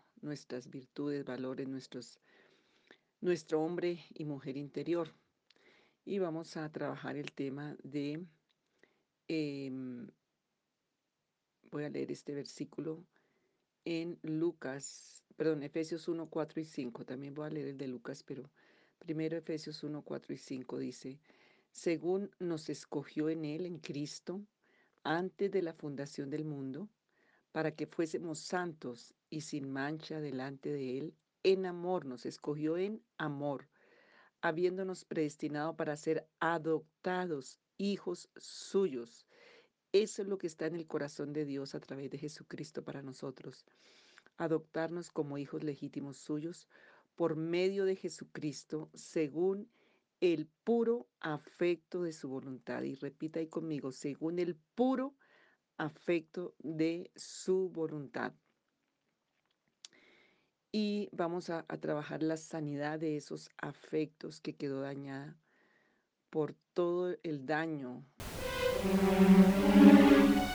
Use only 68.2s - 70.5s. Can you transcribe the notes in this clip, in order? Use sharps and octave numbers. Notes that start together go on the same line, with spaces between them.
B4 C5
F#3 G3
G3 G#3 C#4 D4
F#5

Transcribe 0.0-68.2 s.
nuestras virtudes, valores, nuestros, nuestro hombre y mujer interior. Y vamos a trabajar el tema de, em, voy a leer este versículo en Lucas, perdón, Efesios 1, 4 y 5. También voy a leer el de Lucas, pero primero Efesios 1, 4 y 5 dice, según nos escogió en Él, en Cristo, antes de la fundación del mundo, para que fuésemos santos y sin mancha delante de Él, en amor, nos escogió en amor, habiéndonos predestinado para ser adoptados hijos suyos. Eso es lo que está en el corazón de Dios a través de Jesucristo para nosotros. Adoptarnos como hijos legítimos suyos por medio de Jesucristo, según puro afecto de su voluntad. Y repita ahí conmigo, según el puro afecto de su voluntad. Y vamos a, trabajar la sanidad de esos afectos que quedó dañada por todo el daño